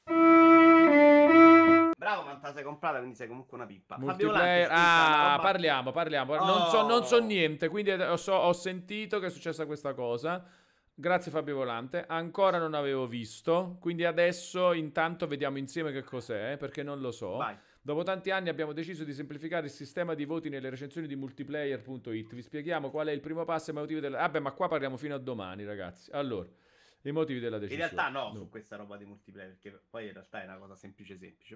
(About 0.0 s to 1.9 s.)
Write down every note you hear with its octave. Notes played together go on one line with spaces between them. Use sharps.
E4
D4
E4